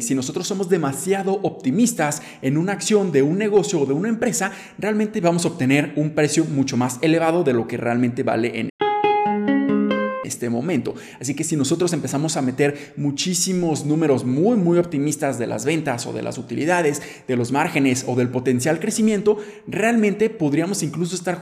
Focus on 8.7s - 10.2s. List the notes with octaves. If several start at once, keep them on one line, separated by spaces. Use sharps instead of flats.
G#4
G#4
G#3
C#4
G#3
C5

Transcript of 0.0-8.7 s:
Si nosotros somos demasiado optimistas en una acción de un negocio o de una empresa, realmente vamos a obtener un precio mucho más elevado de lo que realmente vale en